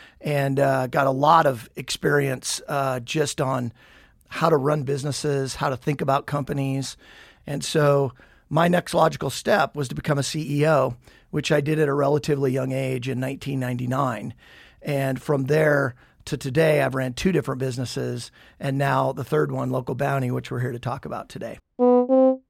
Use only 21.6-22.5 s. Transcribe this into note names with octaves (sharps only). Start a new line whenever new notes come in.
B3
C4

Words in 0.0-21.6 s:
and uh, got a lot of experience uh, just on how to run businesses, how to think about companies. And so my next logical step was to become a CEO, which I did at a relatively young age in 1999. And from there to today, I've ran two different businesses, and now the third one, Local Bounti, which we're here to talk about today.